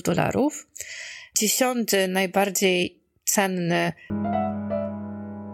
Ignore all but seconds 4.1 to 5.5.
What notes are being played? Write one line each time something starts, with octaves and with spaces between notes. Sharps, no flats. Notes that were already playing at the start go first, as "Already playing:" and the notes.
Already playing: G2 E3 G#3
F5
E5 F#5
D5 E5